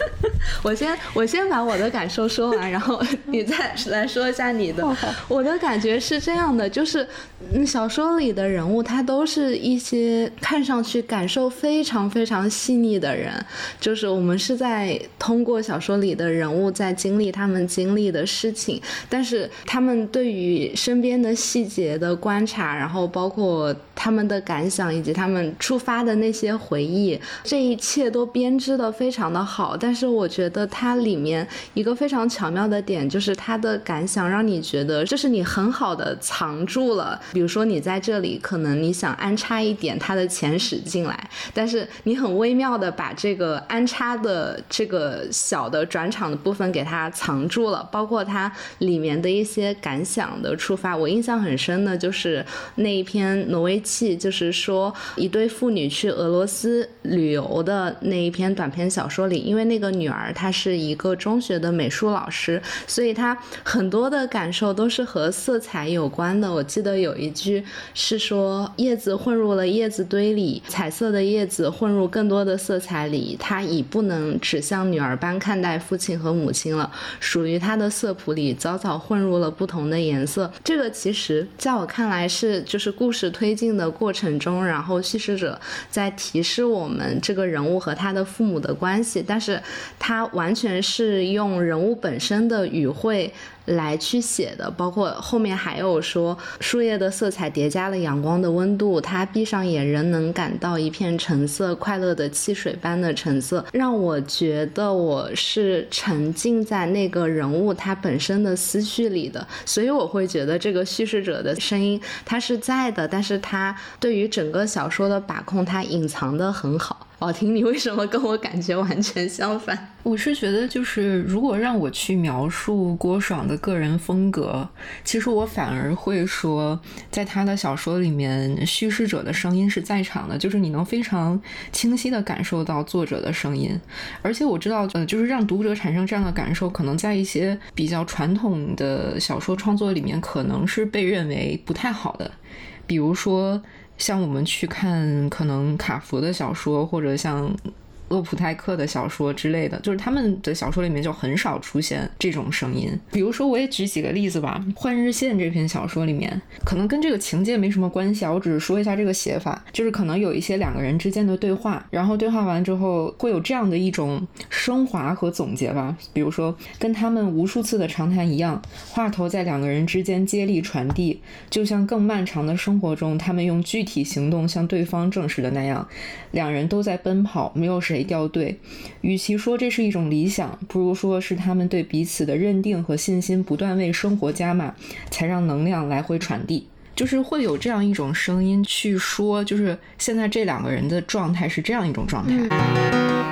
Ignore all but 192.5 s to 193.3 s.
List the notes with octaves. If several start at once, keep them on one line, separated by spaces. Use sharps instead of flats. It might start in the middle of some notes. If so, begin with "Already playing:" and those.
Already playing: D#3 F#3
B2
B3
B3
D#4